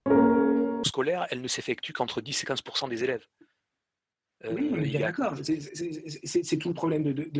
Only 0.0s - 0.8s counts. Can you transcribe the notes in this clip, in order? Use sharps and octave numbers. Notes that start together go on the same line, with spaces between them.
A#3 C#4 A#4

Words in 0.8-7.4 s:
scolaire, elle ne s'effectue qu'entre 10 et 15% des élèves. Euh, oui, on est bien d'accord. C'est tout le problème de,